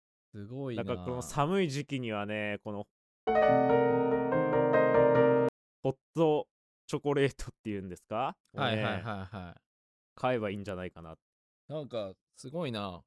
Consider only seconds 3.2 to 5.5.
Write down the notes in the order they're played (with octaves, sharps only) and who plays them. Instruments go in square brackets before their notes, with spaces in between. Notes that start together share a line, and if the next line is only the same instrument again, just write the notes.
[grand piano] A3 F#5
D#5
D5 F#5
C3
C3 A#4 D5
C3
A3 A#4
D#3 C5
C3 A#4 D5
A3 C5 D#5
C3 A#4 D5
C3 A#4 D5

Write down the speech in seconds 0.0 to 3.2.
すごいな。だからこの寒い時期にはね、この